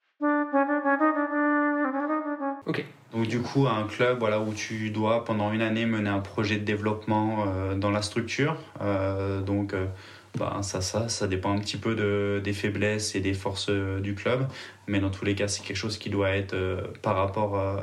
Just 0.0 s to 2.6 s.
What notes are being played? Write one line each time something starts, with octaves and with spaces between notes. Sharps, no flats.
D4
C#4
D4
C#4
D#4
D4
D4
C4
C#4
D4
D#4
D4
C#4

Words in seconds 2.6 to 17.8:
Ok. Donc du coup, un club voilà, où tu dois pendant une année mener un projet de développement euh, dans la structure. Euh, donc euh, bah, ça, ça, ça dépend un petit peu de, des faiblesses et des forces euh, du club. Mais dans tous les cas, c'est quelque chose qui doit être euh, par rapport euh,